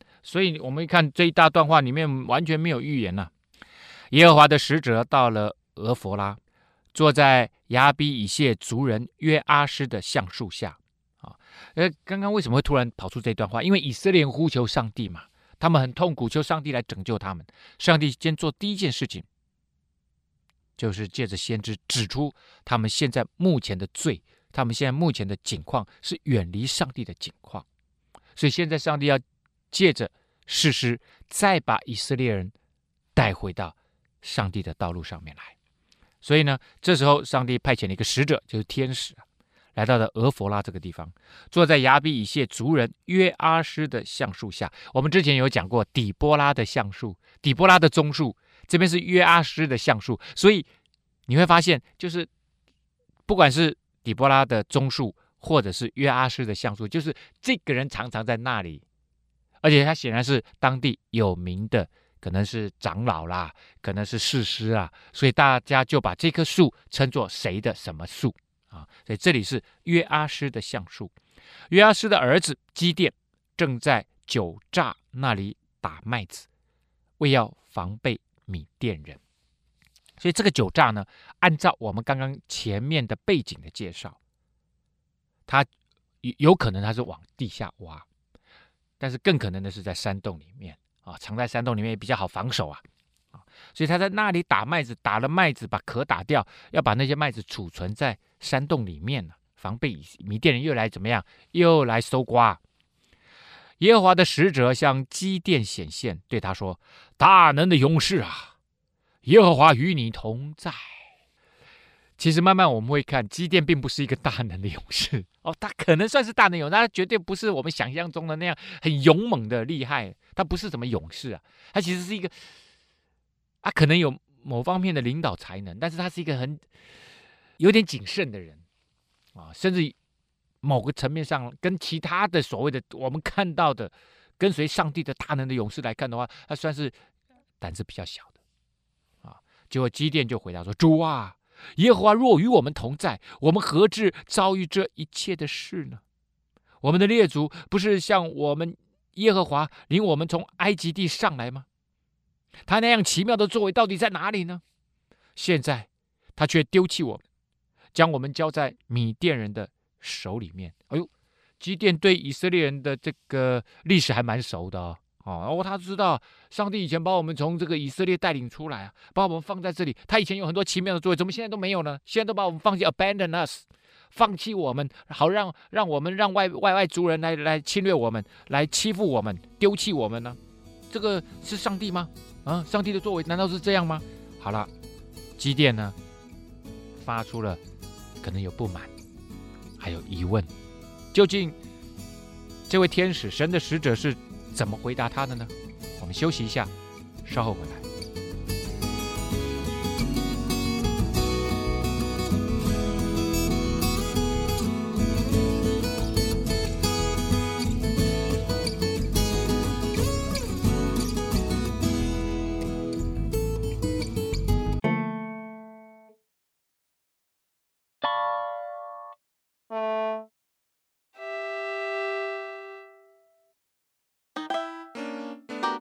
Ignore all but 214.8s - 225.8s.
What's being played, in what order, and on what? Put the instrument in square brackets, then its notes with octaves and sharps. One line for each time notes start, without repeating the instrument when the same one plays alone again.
[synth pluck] D3 F3 A#3 [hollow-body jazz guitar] A3
[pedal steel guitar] D5 F5 A5 B5 C#6
[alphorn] A3
[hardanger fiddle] G4 E5
[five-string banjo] D#3 D#4
[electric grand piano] E4 [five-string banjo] E5 G5
[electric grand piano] A#3 C#4 D4
A3 B3 D4
[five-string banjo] F#4 G4 A#4